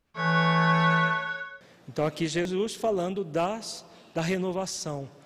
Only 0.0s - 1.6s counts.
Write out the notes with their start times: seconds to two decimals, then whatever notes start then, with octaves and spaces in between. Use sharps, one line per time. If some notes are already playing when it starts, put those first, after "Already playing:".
0.17 E3 A3 C#5 F#6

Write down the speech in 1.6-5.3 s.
Então, aqui Jesus falando das, da renovação,